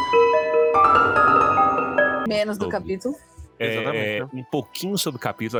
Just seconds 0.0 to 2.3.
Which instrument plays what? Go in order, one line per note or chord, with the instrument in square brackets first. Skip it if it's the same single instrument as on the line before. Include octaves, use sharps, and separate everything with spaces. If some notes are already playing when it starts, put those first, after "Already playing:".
Already playing: [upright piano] B5
[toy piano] A#4
D#5
A#4
[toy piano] G5 [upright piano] D6
[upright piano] E6
[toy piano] B4 [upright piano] F6
[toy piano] D5 [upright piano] D#6
[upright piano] E6
[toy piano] B4
[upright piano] D#6
[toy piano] G5
B4
D5